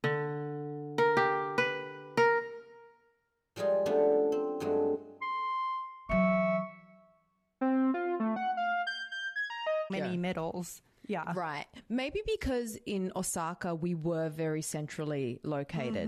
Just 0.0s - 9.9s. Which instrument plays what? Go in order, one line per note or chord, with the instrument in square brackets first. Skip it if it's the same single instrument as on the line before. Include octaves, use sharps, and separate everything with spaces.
[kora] D3
A#4
G4
B4
A#4
[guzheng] F3 G3 G#3 F4 G#4
F3 A3 B3 C#4 D4 G4
C4
G2 F#3 G#3 A3
[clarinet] C6
[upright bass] E3 F#3 [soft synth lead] E5 [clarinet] C#6
[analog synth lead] C4
F4
A3
F#5
F5
G6
G6
G#6
A#5
D#5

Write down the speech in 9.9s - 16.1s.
many middles. Yeah. Right. Maybe because in Osaka we were very centrally located.